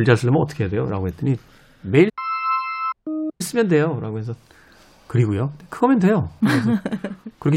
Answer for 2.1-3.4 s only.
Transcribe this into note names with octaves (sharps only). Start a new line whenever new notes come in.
C6 E6
D#4